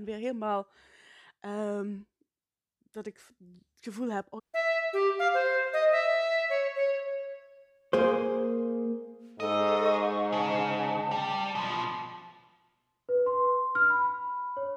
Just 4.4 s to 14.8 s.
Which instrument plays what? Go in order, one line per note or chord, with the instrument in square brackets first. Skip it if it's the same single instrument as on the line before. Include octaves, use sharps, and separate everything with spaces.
[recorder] E5
G4
F5
C5
D#5
E5
C#5
C#5
[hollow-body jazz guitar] A#3 G#4 C5
[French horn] G#2 [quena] A4 [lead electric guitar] D#5
[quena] C#6
[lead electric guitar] C#3 [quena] A5
[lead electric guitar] G3
B2 F3
[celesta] B4
C6
F6
B5
C#5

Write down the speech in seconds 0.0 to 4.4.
weer helemaal. Um, dat ik het gevoel heb, oh,